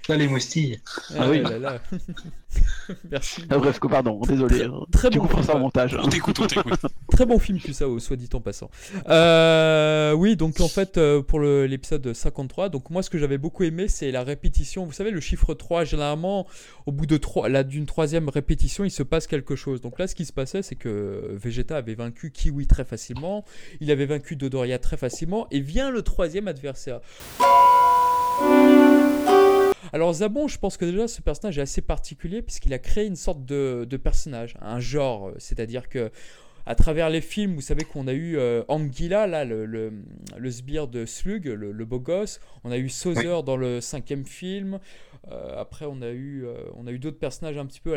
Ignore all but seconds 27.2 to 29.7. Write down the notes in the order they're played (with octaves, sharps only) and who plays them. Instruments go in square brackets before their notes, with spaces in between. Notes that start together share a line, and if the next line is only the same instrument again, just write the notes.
[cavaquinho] B4 C#5 F5
[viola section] C4 D4 F#4
[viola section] G4 [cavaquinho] C#5 D#5 F#5